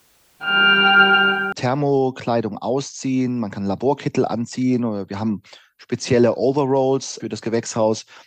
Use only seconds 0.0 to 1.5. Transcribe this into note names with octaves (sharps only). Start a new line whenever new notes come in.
G3 G5 F6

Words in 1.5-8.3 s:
Thermokleidung ausziehen, man kann Laborkittel anziehen oder wir haben spezielle Overalls für das Gewächshaus.